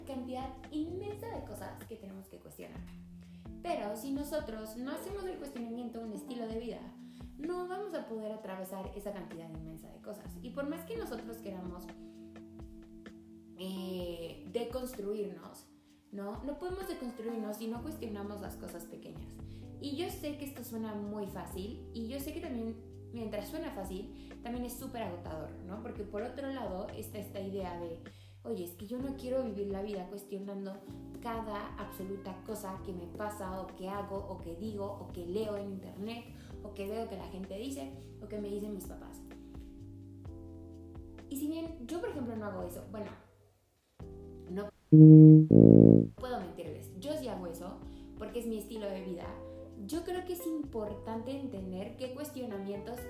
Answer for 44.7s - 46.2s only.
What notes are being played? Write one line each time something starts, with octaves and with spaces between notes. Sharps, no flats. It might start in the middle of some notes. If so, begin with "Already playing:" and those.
D#3
A1